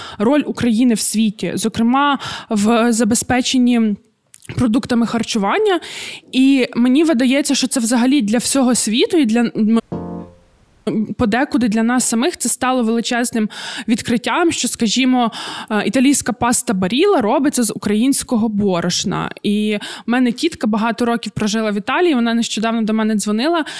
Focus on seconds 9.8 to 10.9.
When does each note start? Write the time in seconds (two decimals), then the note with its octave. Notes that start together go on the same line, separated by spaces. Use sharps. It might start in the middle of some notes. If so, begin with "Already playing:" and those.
9.92 F2 F3 A3 D4 F4 A#4